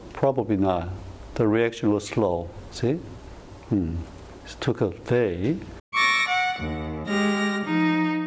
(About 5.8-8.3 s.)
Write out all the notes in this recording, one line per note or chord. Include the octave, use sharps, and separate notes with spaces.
C#6 D6 E6 A6 A#6
F#5
D#2
G#3 G4 F6 A#6
F3 D#4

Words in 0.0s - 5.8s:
Probably not. The reaction was slow. See? Hmm. It took a day